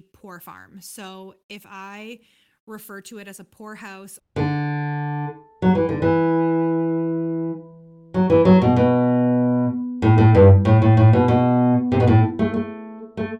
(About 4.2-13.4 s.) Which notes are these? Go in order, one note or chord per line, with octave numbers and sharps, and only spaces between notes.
D3
F#3
E3
D3
E3
F#3
E3
F#3
B2
B2
A2
A2
G2
A2
A2
A2
B2
B2
C3
B2
A2
A3
A3
A3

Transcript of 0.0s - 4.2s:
Poor Farm. So, if I refer to it as a poorhouse